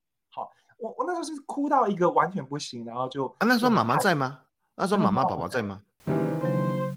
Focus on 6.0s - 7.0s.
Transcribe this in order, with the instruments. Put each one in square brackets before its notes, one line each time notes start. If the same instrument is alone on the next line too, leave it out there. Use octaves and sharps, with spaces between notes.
[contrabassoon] F#1 [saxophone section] C3 G3 [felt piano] D#3 E3
[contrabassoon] A#1 [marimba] C#3 F#3 [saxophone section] C5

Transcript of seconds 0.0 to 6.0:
好。我我那时候是哭到一个完全不行，然后就啊，那时候妈妈在吗？那时候妈妈宝宝在吗？